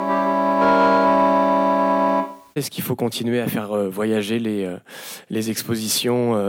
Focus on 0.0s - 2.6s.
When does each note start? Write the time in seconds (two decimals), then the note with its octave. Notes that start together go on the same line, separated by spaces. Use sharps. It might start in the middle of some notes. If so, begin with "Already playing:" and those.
Already playing: G3 C#4 E4
0.08 G4
0.61 A#4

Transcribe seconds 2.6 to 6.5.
Est-ce qu'il faut continuer à faire euh, voyager les, les expositions